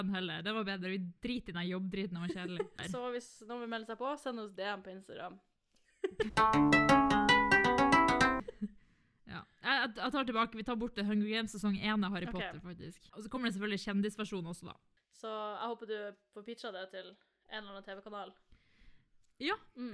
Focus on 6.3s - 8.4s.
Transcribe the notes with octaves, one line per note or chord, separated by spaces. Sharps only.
A3
D3
E5
C#4
G#3
B4
G4
B3
C#4
E4
B3
C4